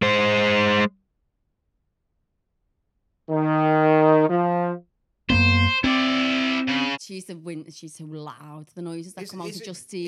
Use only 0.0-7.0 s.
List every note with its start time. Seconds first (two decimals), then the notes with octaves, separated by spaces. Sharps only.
0.02 G#3 C5
3.30 D#3
4.28 F3
5.30 F#2 A#3 B3 C5
5.84 C4 E4 D5
6.69 C#3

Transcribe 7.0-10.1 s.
she's a win. She's so loud. The noises that come out is of Justine.